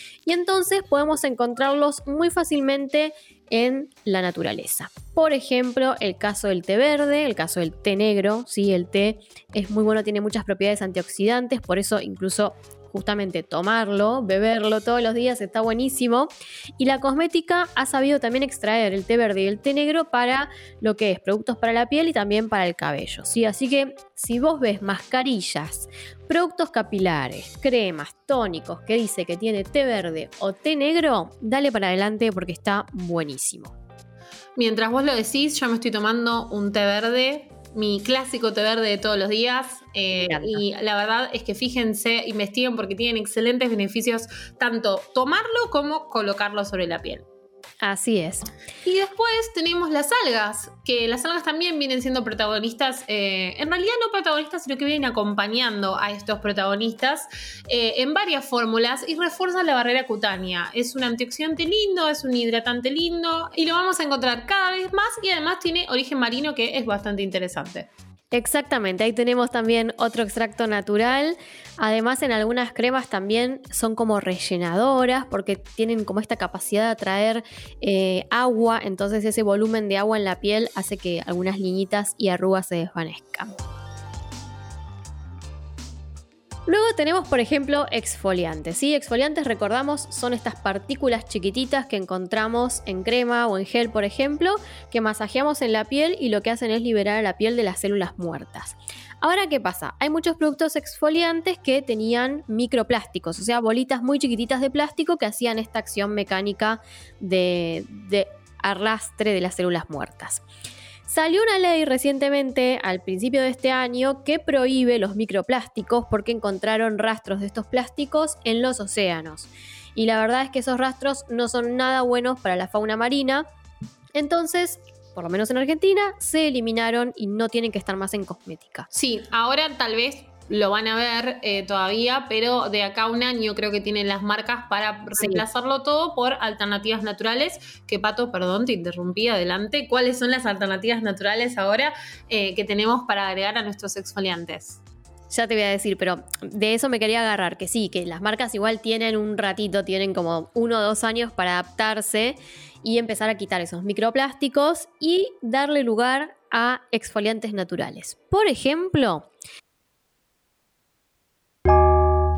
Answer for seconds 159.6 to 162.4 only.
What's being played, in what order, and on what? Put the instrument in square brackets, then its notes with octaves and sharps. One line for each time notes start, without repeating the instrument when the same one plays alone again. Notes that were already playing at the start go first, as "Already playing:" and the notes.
[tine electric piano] D#2 G#5 [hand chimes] F#4 D#5 D6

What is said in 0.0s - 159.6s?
y entonces podemos encontrarlos muy fácilmente en la naturaleza. Por ejemplo, el caso del té verde, el caso del té negro, ¿sí? el té es muy bueno, tiene muchas propiedades antioxidantes, por eso incluso justamente tomarlo, beberlo todos los días está buenísimo. Y la cosmética ha sabido también extraer el té verde y el té negro para lo que es productos para la piel y también para el cabello. ¿sí? Así que si vos ves mascarillas, productos capilares, cremas, tónicos que dice que tiene té verde o té negro, dale para adelante porque está buenísimo. Mientras vos lo decís, yo me estoy tomando un té verde mi clásico té verde de todos los días. Eh, y la verdad es que fíjense, investiguen porque tienen excelentes beneficios tanto tomarlo como colocarlo sobre la piel. Así es. Y después tenemos las algas, que las algas también vienen siendo protagonistas, eh, en realidad no protagonistas, sino que vienen acompañando a estos protagonistas eh, en varias fórmulas y refuerzan la barrera cutánea. Es un antioxidante lindo, es un hidratante lindo y lo vamos a encontrar cada vez más y además tiene origen marino que es bastante interesante. Exactamente, ahí tenemos también otro extracto natural. Además, en algunas cremas también son como rellenadoras porque tienen como esta capacidad de atraer eh, agua, entonces ese volumen de agua en la piel hace que algunas liñitas y arrugas se desvanezcan. Luego tenemos, por ejemplo, exfoliantes. ¿sí? Exfoliantes, recordamos, son estas partículas chiquititas que encontramos en crema o en gel, por ejemplo, que masajeamos en la piel y lo que hacen es liberar a la piel de las células muertas. Ahora, ¿qué pasa? Hay muchos productos exfoliantes que tenían microplásticos, o sea, bolitas muy chiquititas de plástico que hacían esta acción mecánica de, de arrastre de las células muertas. Salió una ley recientemente, al principio de este año, que prohíbe los microplásticos porque encontraron rastros de estos plásticos en los océanos. Y la verdad es que esos rastros no son nada buenos para la fauna marina. Entonces, por lo menos en Argentina, se eliminaron y no tienen que estar más en cosmética. Sí, ahora tal vez lo van a ver eh, todavía, pero de acá a un año creo que tienen las marcas para reemplazarlo todo por alternativas naturales. Que Pato, perdón, te interrumpí, adelante. ¿Cuáles son las alternativas naturales ahora eh, que tenemos para agregar a nuestros exfoliantes? Ya te voy a decir, pero de eso me quería agarrar, que sí, que las marcas igual tienen un ratito, tienen como uno o dos años para adaptarse y empezar a quitar esos microplásticos y darle lugar a exfoliantes naturales. Por ejemplo,